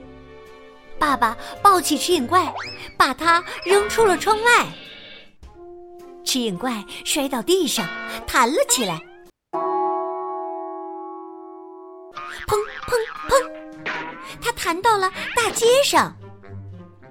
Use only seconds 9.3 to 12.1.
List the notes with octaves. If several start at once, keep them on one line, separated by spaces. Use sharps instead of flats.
E4 F#4 G#5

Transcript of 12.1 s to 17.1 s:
砰砰砰。弹到了大街上，